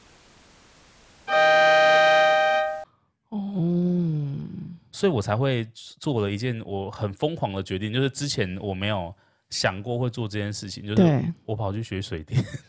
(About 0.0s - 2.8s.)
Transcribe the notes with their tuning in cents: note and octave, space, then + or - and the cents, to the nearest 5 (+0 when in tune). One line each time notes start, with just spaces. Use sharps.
D#5 +0 G5 +0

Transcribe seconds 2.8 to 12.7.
哦，所以我才会做了一件我很疯狂的决定，就是之前我没有想过会做这件事情，就是我跑去学水电，